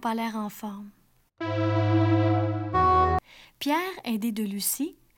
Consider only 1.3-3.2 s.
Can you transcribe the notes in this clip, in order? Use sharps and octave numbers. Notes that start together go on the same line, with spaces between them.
G#2 E4
E2 F#4